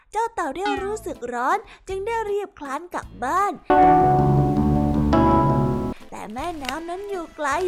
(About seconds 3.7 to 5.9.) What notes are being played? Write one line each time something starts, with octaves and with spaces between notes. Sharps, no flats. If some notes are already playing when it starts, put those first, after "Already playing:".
Already playing: D4 F#4
E3
C#2
C#2
D3
D2
D3
D2
B2 C#4 E4
C#2
B2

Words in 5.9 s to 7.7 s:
แต่แม่น้ำนั้นอยู่ไกล